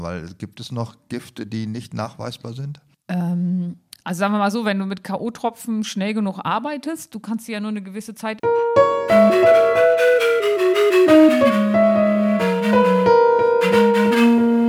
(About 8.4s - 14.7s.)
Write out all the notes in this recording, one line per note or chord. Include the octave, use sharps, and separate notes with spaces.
A#4
C#5
G#3 E5
F#4
B4 E5
A#4
B4 E5
B4
A#4
G#4
F#4
G#4
F#4
D#4 D#5
B3
A#3 C#5
G#3
E5
D#5
F#3 A#4
G#3
B4
F#3
A#4
A#4
F#3
G#3 A#4
G#3
A#4
B3
A#3
A#4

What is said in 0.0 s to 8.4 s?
weil gibt es noch Gifte, die nicht nachweisbar sind? Also sagen wir mal so, wenn du mit K.O.-Tropfen schnell genug arbeitest, du kannst sie ja nur eine gewisse Zeit